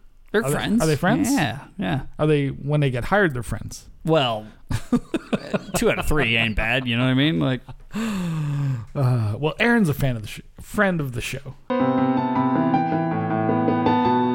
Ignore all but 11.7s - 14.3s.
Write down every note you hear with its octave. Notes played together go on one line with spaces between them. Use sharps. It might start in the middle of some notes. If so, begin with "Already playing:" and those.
Already playing: B3 C5
C3
C3
C3 A5
C3 B5
E3
E3 G5
E3
A2
A2
B3
B3
B3 A5
B2 A5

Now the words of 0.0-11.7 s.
They're Are they- friends. are they friends? Yeah, yeah. Are they when they get hired? They're friends. Well, two out of three ain't bad. You know what I mean? Like, Uh, well, Aaron's a fan of the sh- friend of the show.